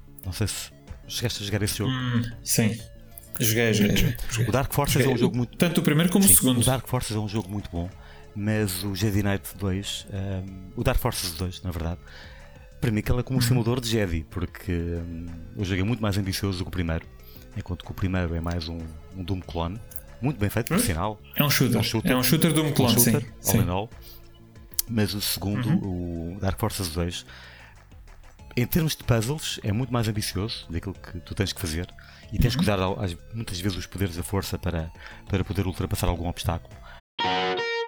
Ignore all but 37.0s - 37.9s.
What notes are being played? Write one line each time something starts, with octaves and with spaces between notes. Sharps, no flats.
F#4 A#4
A#4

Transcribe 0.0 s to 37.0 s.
Não sei se chegaste a jogar esse jogo. Hum, sim. Joguei, joguei, joguei, O Dark Forces joguei. é um jogo muito. Tanto o primeiro como sim, o segundo. O Dark Forces é um jogo muito bom, mas o Jedi Knight 2, um, o Dark Forces 2, na verdade, para mim aquele é como um simulador de Jedi, porque hum, o jogo é muito mais ambicioso do que o primeiro, enquanto que o primeiro é mais um, um Doom clone, muito bem feito, por sinal. É um shooter. É um shooter, é um shooter Doom clone, um shooter, sim. All sim. all. Mas o segundo, uhum. o Dark Forces 2, em termos de puzzles, é muito mais ambicioso daquilo que tu tens que fazer e tens uhum. que usar muitas vezes os poderes da força para, para poder ultrapassar algum obstáculo.